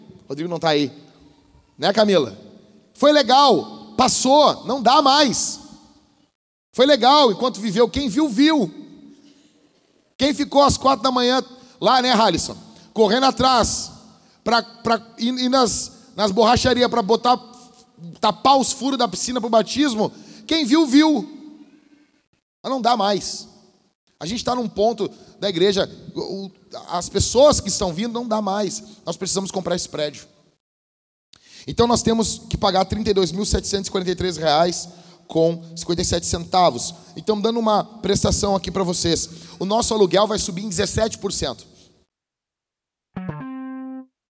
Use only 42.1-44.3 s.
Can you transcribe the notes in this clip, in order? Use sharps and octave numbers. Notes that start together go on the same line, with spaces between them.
F#3
D3
C4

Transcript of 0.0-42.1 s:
Rodrigo não está aí. Né, Camila? Foi legal, passou, não dá mais. Foi legal enquanto viveu, quem viu, viu. Quem ficou às quatro da manhã lá, né, Halisson? Correndo atrás, para ir, ir nas, nas borracharias para botar tapar os furos da piscina para o batismo, quem viu, viu. Mas não dá mais. A gente está num ponto da igreja, as pessoas que estão vindo não dá mais. Nós precisamos comprar esse prédio. Então nós temos que pagar R$ 32.743 com 57 centavos. Então dando uma prestação aqui para vocês. O nosso aluguel vai subir em 17%.